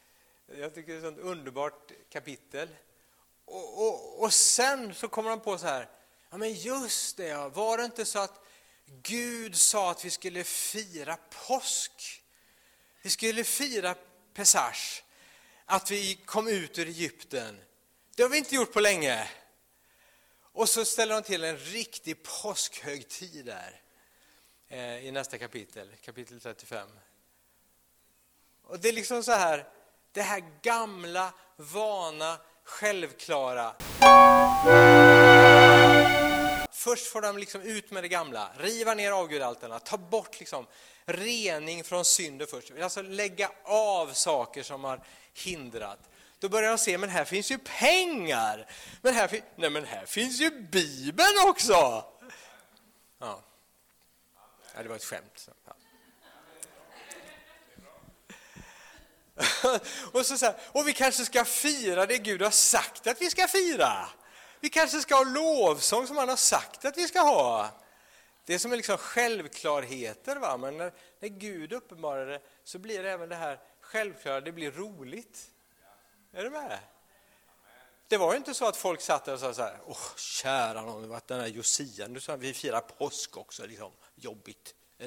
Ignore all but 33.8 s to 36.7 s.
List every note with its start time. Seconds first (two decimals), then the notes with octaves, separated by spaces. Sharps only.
34.02 B3 C#5 G5 C#6
34.66 A#2 D4 B4 F#5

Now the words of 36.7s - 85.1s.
Först får de liksom ut med det gamla, riva ner avgudaltarna, ta bort liksom rening från synder först. Alltså lägga av saker som har hindrat. Då börjar de se, men här finns ju pengar. Men här, nej, men här finns ju Bibeln också. Ja, ja det var ett skämt. Ja. och, så, så här, och vi kanske ska fira det Gud har sagt att vi ska fira. Vi kanske ska ha lovsång som han har sagt att vi ska ha. Det är som är liksom självklarheter, va? men när, när Gud uppenbarar det så blir det även det här självklara, det blir roligt. Är du med? Det var ju inte så att folk satt där och sa så här, åh kära någon, det var den här Josia, nu sa vi firar påsk också, liksom, jobbigt, är